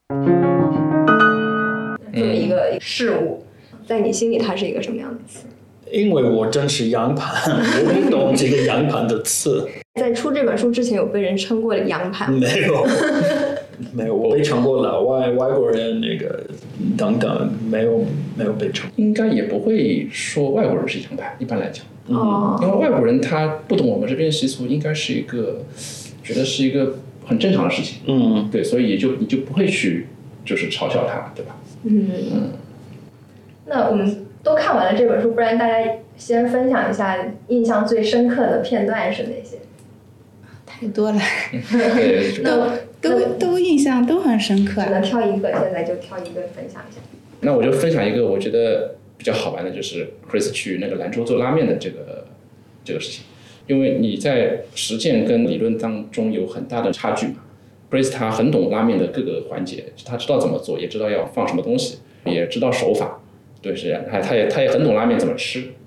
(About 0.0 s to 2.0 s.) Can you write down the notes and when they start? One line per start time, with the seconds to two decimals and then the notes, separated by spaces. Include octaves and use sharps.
0.10 C#3
0.26 F3
0.42 C#4
0.59 D#3
0.76 D#3
0.91 D#4
1.08 A3 D#6 F#6
1.20 D#6 F#6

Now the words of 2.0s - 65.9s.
这么一个事物，在你心里它是一个什么样的词？因为我真是羊盘，我不懂这个羊盘的刺。在出这本书之前，有被人称过羊盘没有，没有，我被尝过老外、外国人那个等等，没有没有被称。应该也不会说外国人是洋牌，一般来讲。哦，因为外国人他不懂我们这边习俗，应该是一个觉得是一个很正常的事情。嗯，对，所以也就你就不会去就是嘲笑他，对吧？嗯嗯。那我们都看完了这本书，不然大家先分享一下印象最深刻的片段是哪些？太多了，对，就都都都印象都很深刻只。能挑一个，现在就挑一个分享一下。那我就分享一个我觉得比较好玩的，就是 Chris 去那个兰州做拉面的这个 这个事情，因为你在实践跟理论当中有很大的差距嘛。Chris 他很懂拉面的各个环节，他知道怎么做，也知道要放什么东西，也知道手法，对，是这样。还他也他也很懂拉面怎么吃，